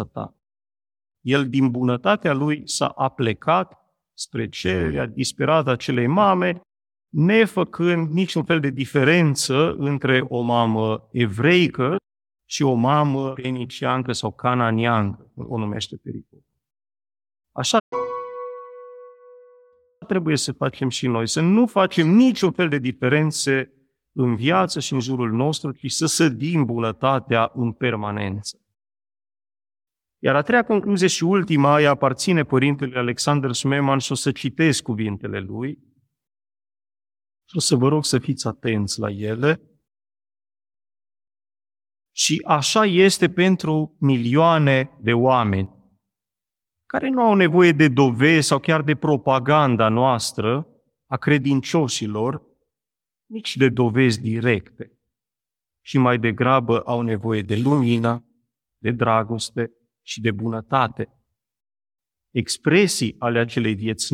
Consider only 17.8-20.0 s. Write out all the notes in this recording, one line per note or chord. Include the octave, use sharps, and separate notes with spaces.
B4 B5 C#6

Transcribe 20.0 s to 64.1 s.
trebuie să facem și noi, să nu facem niciun fel de diferențe în viață și în jurul nostru, ci să sădim bunătatea în permanență. Iar a treia concluzie și ultima îi aparține părintele Alexander Smeman și o să citesc cuvintele lui. Și o să vă rog să fiți atenți la ele. Și așa este pentru milioane de oameni care nu au nevoie de dovezi sau chiar de propaganda noastră a credincioșilor, nici de dovezi directe, și mai degrabă au nevoie de lumină, de dragoste și de bunătate. Expresii ale acelei vieți